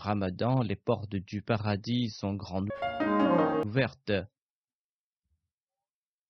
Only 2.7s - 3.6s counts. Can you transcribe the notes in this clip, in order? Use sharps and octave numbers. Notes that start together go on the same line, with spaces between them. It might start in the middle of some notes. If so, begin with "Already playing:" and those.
Already playing: C#5
F5
G#3 D#4
C#4
F3
D#3 D#4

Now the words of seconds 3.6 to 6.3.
ouvertes.